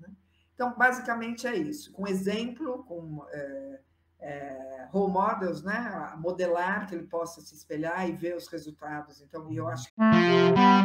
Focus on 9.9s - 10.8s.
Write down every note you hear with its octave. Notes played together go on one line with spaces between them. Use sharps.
A3
F3
C3
G3 B3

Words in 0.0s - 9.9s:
Né? Então, basicamente é isso, com exemplo, com é, é, role models, né? modelar que ele possa se espelhar e ver os resultados. Então, eu uhum. acho